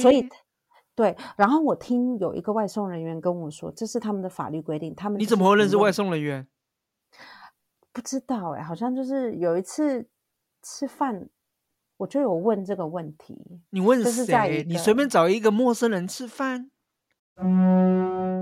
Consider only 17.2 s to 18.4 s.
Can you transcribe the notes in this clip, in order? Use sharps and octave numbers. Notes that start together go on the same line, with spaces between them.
F#3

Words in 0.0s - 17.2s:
所以，对。然后我听有一个外送人员跟我说，这是他们的法律规定。他们你怎么会认识外送人员？不知道哎、欸，好像就是有一次吃饭，我就有问这个问题。你问谁？你随便找一个陌生人吃饭？